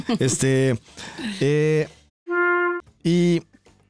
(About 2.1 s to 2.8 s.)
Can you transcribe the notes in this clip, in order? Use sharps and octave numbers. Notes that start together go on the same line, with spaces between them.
F4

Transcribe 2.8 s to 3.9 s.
y